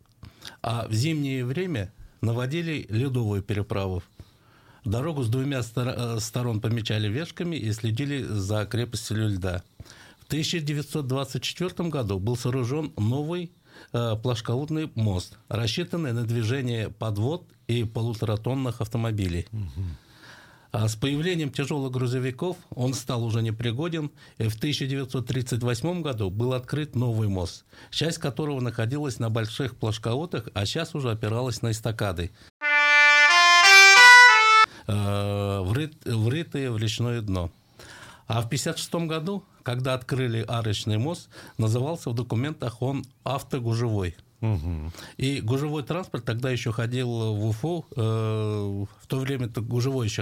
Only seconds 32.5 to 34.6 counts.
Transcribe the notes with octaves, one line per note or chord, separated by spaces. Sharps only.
D4
F4
G4
B4
A4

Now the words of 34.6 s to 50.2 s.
э, врытые в речное дно. А в 1956 году, когда открыли арочный мост, назывался в документах он автогужевой– Угу. И гужевой транспорт тогда еще ходил в Уфу, э, в то время -то гужевой еще